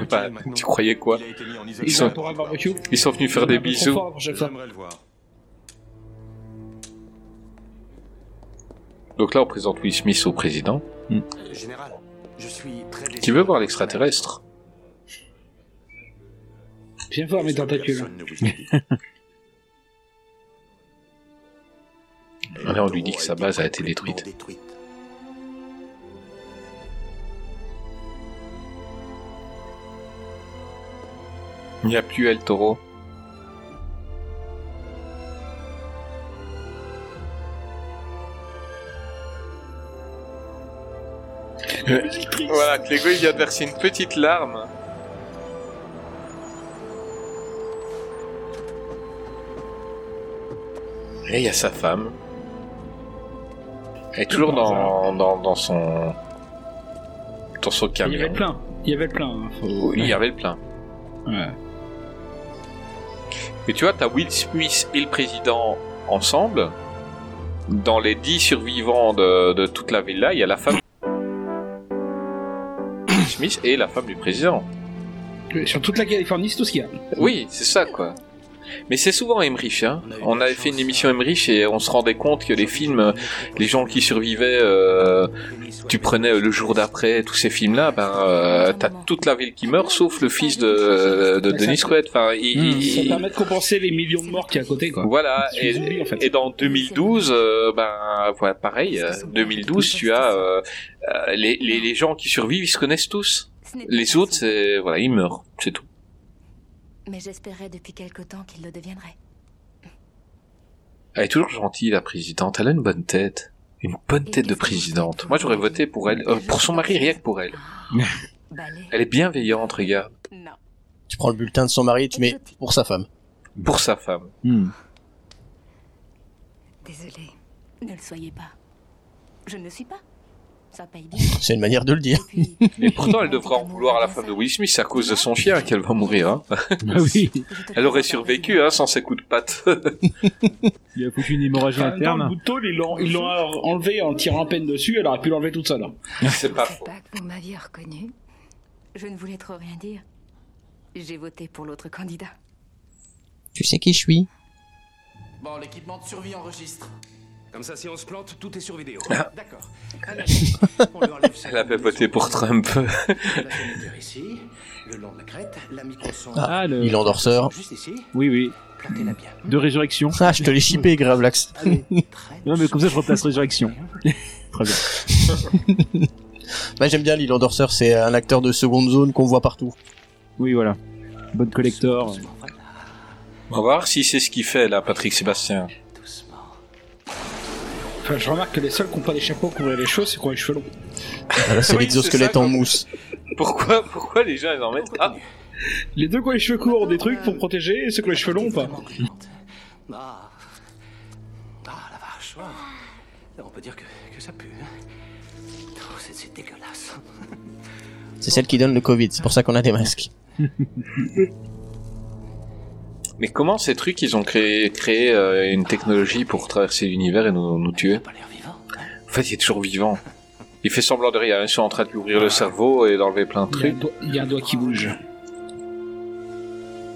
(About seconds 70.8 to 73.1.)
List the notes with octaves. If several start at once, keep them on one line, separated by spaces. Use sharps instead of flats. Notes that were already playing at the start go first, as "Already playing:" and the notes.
G3 B3 D4 E4 G4 B4
E4
G3 B3 C#4 D4 G4 B4
G3 B3 D4 G4 B4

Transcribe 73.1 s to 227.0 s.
Will Smith et la femme du président. Sur toute la Californie, c'est tout ce qu'il y a. Oui, c'est ça, quoi. Mais c'est souvent Emmerich, hein. On avait fait une émission Emmerich et on se rendait compte que les films, euh, les gens qui survivaient, euh, tu prenais euh, le jour d'après, tous ces films-là, ben, euh, t'as toute la ville qui meurt, sauf le fils de, de Denis Quaid. Enfin, il- Ça il- permet de compenser les millions de morts qu'il y a à côté, quoi. Voilà, et, en fait. et dans 2012, euh, ben voilà, pareil, euh, 2012, tu as euh, euh, les, les, les gens qui survivent, ils se connaissent tous. Les autres, c'est voilà, ils meurent, c'est tout. Mais j'espérais depuis quelque temps qu'il le deviendrait. Elle est toujours gentille, la présidente. Elle a une bonne tête, une bonne tête de présidente. Moi, j'aurais voté pour elle, euh, pour son mari, rien que pour elle. Elle est bienveillante, regarde, Tu prends le bulletin de son mari et tu mets pour sa femme. pour sa femme. Désolée, ne le soyez pas. Je ne le suis pas. Ça paye bien. C'est une manière de le dire. Mais pourtant, elle devrait en vouloir à la femme de Will Smith c'est à cause de son chien qu'elle va mourir. Hein. oui. Elle aurait survécu hein, sans ses coups de patte. Il a foutu une hémorragie Enfin, dans le interne. ils l'ont, ils l'ont enlevé en tirant à peine dessus, elle aurait pu l'enlever toute seule. C'est pas faux. Pas que vous m'aviez reconnu. Je ne voulais trop rien dire. J'ai voté pour l'autre candidat. Tu sais qui je suis? Bon, l'équipement de survie enregistre. Comme ça, si on se plante, tout est sur vidéo. Ah. D'accord. Elle avait voté pour Trump. la ici, le long de la crête, la micro-son. Ah, le- Il endorseur. Juste ici. Oui, oui. Plantez-la bien. De résurrection. Ah, je te l'ai chippé, Gravelax. non, mais comme ça, je replace résurrection. Très bien. bah, j'aime bien l'île endorseur, c'est un acteur de seconde zone qu'on voit partout. Oui, voilà. Bonne collector. On va voir si c'est ce qu'il fait là, Patrick Sébastien. Enfin, je remarque que les seuls qui n'ont pas des chapeaux pour couvrir les cheveux, c'est qui ont les cheveux longs. Voilà, c'est Oui, l'exosquelette en mousse. Pourquoi, pourquoi les gens ils en mettent Ah, Les deux qui ont les cheveux courts ont des trucs pour protéger, et ceux qui ont les cheveux longs, pas. Ah. Ah, la vache. oh. On peut dire que, que ça pue. hein. Oh, c'est, c'est dégueulasse. C'est celle qui donne le Covid, c'est pour ça qu'on a des masques. mais comment ces trucs ils ont créé, créé euh, une technologie pour traverser l'univers et nous, nous tuer En fait, il est toujours vivant. Il fait semblant de rien. Ils sont en train de lui ouvrir le cerveau et d'enlever plein de Il y, a un trucs. doigt, il y a un doigt qui bouge.